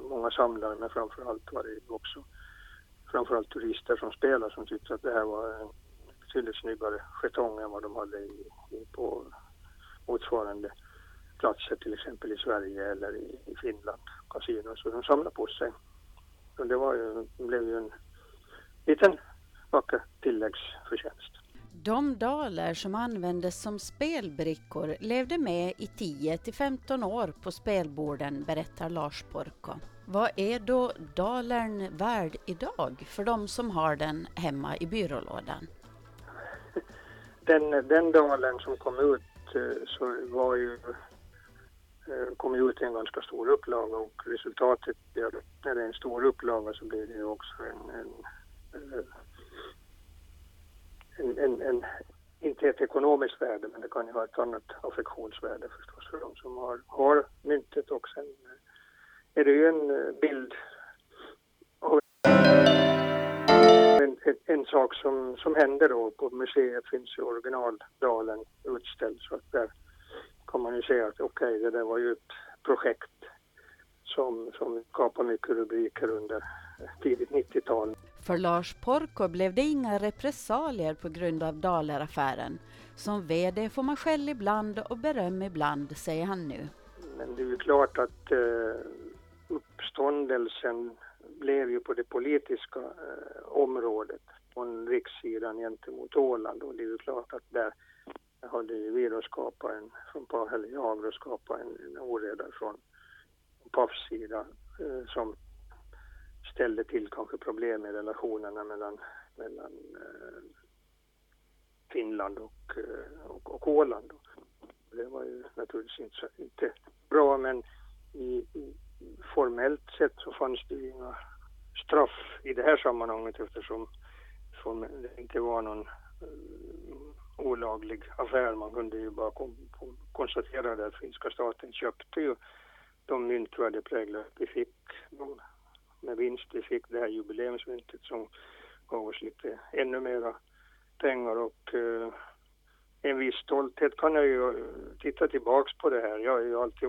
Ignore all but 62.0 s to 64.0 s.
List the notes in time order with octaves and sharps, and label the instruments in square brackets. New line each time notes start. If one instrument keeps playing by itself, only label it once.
[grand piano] G2 D#3 G3 C4 E4 [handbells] C#5
[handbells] D5
E5
[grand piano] F3 A3 D4 F4 A4 [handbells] F5
[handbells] F5
E5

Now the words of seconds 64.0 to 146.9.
en, en, en, sak som, som händer då. På museet finns ju originaldalen utställd så att där kan man ju säga att okej, okay, det där var ju ett projekt som, som skapade mycket rubriker under tidigt 90-tal. För Lars Porko blev det inga repressalier på grund av Daleraffären. Som VD får man skäll ibland och beröm ibland, säger han nu. Men det är ju klart att eh, uppståndelsen blev ju på det politiska eh, området från rikssidan gentemot Åland och det är ju klart att där hade ju vi då skapat en, från, eller jag då skapat en, en oreda från PAFs sida eh, som ställde till kanske problem i relationerna mellan, mellan eh, Finland och, eh, och, och Åland. Det var ju naturligtvis inte, inte bra men i, i, formellt sett så fanns det ju inga straff i det här sammanhanget eftersom det inte var någon eh, olaglig affär. Man kunde ju bara konstatera det konstatera att finska staten köpte ju de myntvärdepräglar vi fick de, med vinst. Vi fick det här jubileumsmyntet som gav oss lite ännu mera pengar och eh, en viss stolthet kan jag ju eh, titta tillbaks på det här. Jag har ju alltid